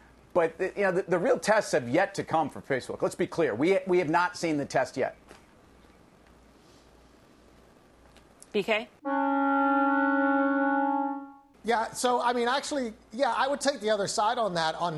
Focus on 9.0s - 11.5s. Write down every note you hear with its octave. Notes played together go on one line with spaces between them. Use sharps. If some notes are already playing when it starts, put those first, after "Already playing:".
C#4 D4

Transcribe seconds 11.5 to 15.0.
Yeah, so I mean, actually, yeah, I would take the other side on that on